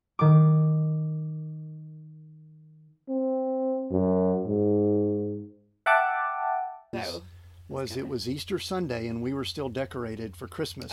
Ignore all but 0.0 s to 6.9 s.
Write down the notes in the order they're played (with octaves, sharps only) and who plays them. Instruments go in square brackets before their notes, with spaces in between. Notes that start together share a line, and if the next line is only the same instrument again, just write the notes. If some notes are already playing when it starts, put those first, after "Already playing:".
[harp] D#3 D6
[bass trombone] C4
F#2
G#2
[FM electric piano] E5 F#5 G5 A5 D6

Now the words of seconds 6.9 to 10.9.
So, was it was Easter Sunday and we were still decorated for Christmas.